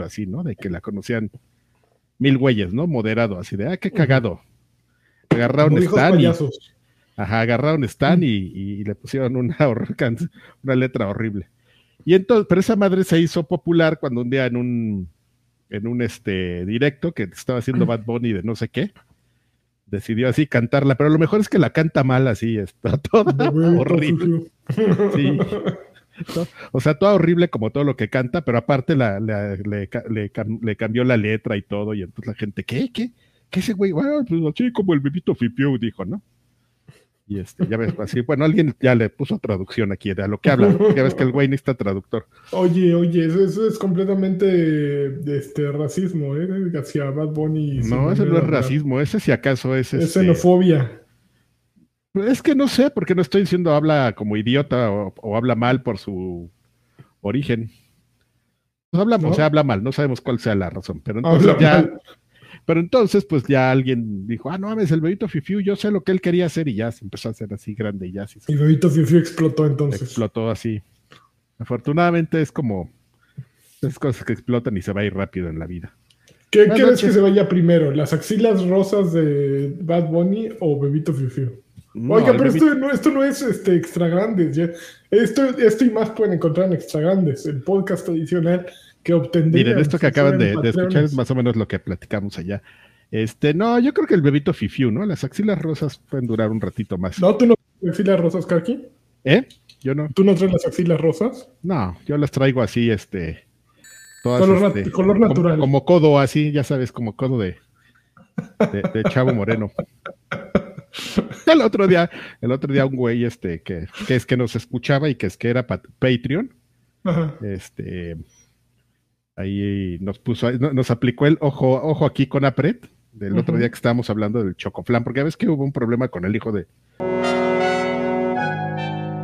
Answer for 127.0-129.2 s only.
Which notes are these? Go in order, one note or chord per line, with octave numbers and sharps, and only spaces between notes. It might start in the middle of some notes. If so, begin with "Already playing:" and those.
Already playing: E2 B2 F#3
D#5 F5
E5 F#5
G#2 D#3 F#3 F#5 G#5
G5 A5